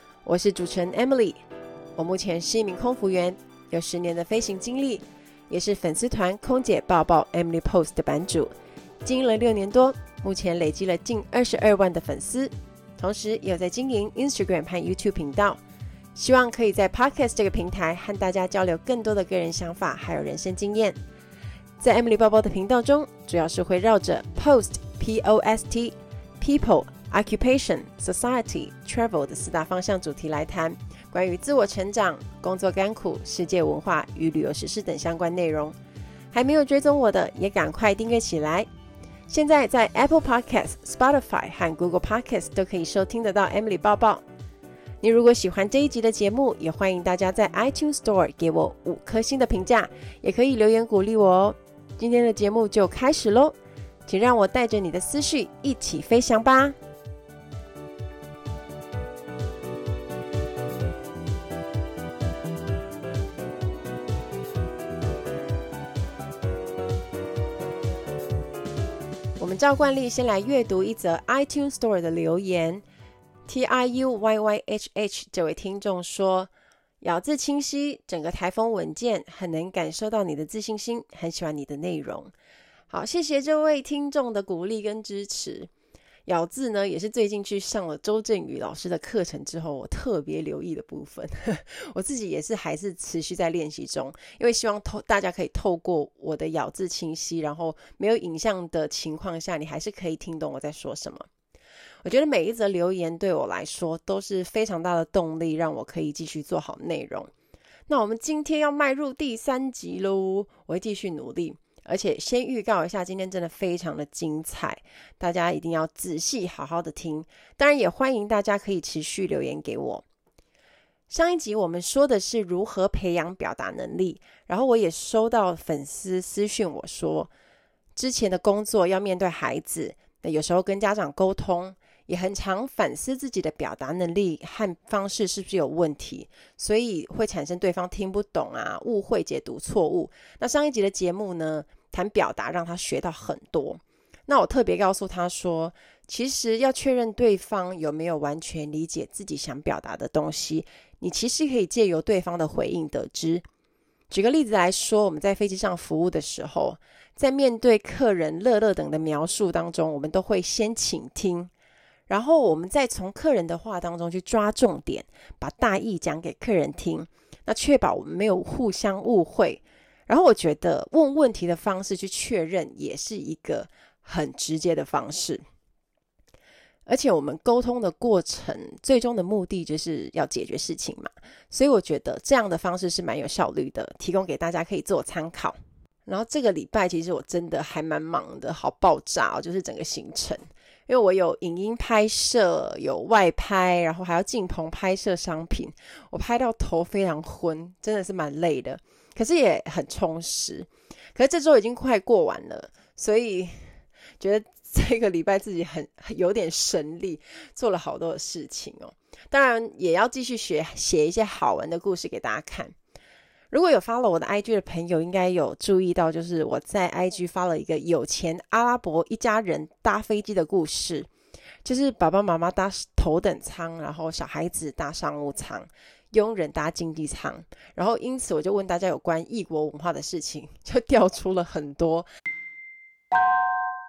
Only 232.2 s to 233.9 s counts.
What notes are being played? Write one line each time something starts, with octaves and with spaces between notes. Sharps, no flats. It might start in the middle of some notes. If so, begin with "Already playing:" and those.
C7
F#5 A#5 C6 G6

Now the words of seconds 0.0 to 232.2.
我是主持人 Emily。我目前是一名空服员，有十年的飞行经历，也是粉丝团空姐报报 Emily Post 的版主，经营了六年多，目前累积了近二十二万的粉丝，同时有在经营 Instagram 和 YouTube 频道，希望可以在 Podcast 这个平台和大家交流更多的个人想法，还有人生经验。在 Emily 报报的频道中，主要是会绕着 Post P O S T People, Occupation, Society, Travel 的四大方向主题来谈 关于自我成长、工作甘苦、世界文化与旅游时事等相关内容。还没有追踪我的，也赶快订阅起来。现在在 Apple Podcast、Spotify 和 Google Podcast 都可以收听得到 Emily 抱抱。你如果喜欢这一集的节目，也欢迎大家在 iTunes Store 给我五颗星的评价，也可以留言鼓励我哦。今天的节目就开始喽。请让我带着你的思绪一起飞翔吧！我们照惯例先来阅读一则 iTunes Store 的留言。T I U Y Y H H 这位听众说：“咬字清晰，整个台风稳健，很能感受到你的自信心，很喜欢你的内容。”好，谢谢这位听众的鼓励跟支持。咬字呢，也是最近去上了周振宇老师的课程之后，我特别留意的部分。我自己也是还是持续在练习中，因为希望透大家可以透过我的咬字清晰，然后没有影像的情况下，你还是可以听懂我在说什么。我觉得每一则留言对我来说都是非常大的动力，让我可以继续做好内容。那我们今天要迈入第三集喽，我会继续努力。而且先预告一下，今天真的非常的精彩，大家一定要仔细好好的听。当然，也欢迎大家可以持续留言给我。上一集我们说的是如何培养表达能力，然后我也收到粉丝私讯我说，之前的工作要面对孩子，那有时候跟家长沟通。也很常反思自己的表达能力和方式是不是有问题，所以会产生对方听不懂啊、误会、解读错误。那上一集的节目呢，谈表达让他学到很多。那我特别告诉他说，其实要确认对方有没有完全理解自己想表达的东西，你其实可以借由对方的回应得知。举个例子来说，我们在飞机上服务的时候，在面对客人乐乐等的描述当中，我们都会先倾听。然后我们再从客人的话当中去抓重点，把大意讲给客人听，那确保我们没有互相误会。然后我觉得问问题的方式去确认也是一个很直接的方式，而且我们沟通的过程最终的目的就是要解决事情嘛，所以我觉得这样的方式是蛮有效率的，提供给大家可以做参考。然后这个礼拜其实我真的还蛮忙的，好爆炸哦，就是整个行程。因为我有影音拍摄，有外拍，然后还要进棚拍摄商品，我拍到头非常昏，真的是蛮累的，可是也很充实。可是这周已经快过完了，所以觉得这个礼拜自己很有点神力，做了好多的事情哦。当然也要继续学写一些好玩的故事给大家看。如果有发了我的 IG 的朋友，应该有注意到，就是我在 IG 发了一个有钱阿拉伯一家人搭飞机的故事，就是爸爸妈妈搭头等舱，然后小孩子搭商务舱，佣人搭经济舱，然后因此我就问大家有关异国文化的事情，就调出了很多